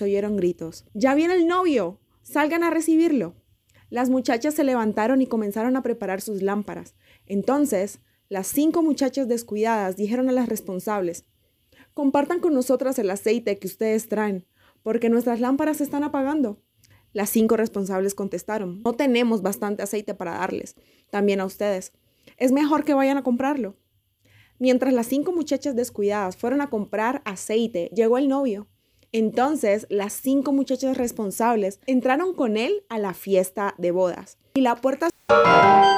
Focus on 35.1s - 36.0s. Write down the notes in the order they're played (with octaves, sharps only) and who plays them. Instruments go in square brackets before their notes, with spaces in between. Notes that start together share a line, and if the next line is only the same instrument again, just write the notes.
[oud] A#4 D5 [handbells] G#5 C#6 E6
[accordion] C3 D#3 F5 [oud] F3 [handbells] B5
[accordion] G#3 [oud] G4
[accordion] G6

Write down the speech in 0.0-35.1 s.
oyeron gritos. Ya viene el novio. Salgan a recibirlo. Las muchachas se levantaron y comenzaron a preparar sus lámparas. Entonces, las cinco muchachas descuidadas dijeron a las responsables, compartan con nosotras el aceite que ustedes traen, porque nuestras lámparas se están apagando. Las cinco responsables contestaron, no tenemos bastante aceite para darles, también a ustedes. Es mejor que vayan a comprarlo. Mientras las cinco muchachas descuidadas fueron a comprar aceite, llegó el novio. Entonces, las cinco muchachas responsables entraron con él a la fiesta de bodas y la puerta